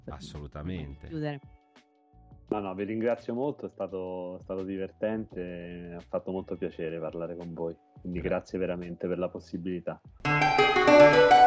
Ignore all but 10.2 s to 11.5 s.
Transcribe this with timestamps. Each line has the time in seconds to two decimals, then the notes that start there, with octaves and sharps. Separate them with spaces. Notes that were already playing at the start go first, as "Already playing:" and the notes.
10.25 D3
10.41 G5
10.58 G#4
10.76 F#4
10.87 D4
11.00 D3
11.13 B4
11.31 F#5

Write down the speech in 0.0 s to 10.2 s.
Assolutamente. Chiudere. No, no, vi ringrazio molto, è stato, è stato divertente, ha fatto molto piacere parlare con voi, quindi grazie veramente per la possibilità.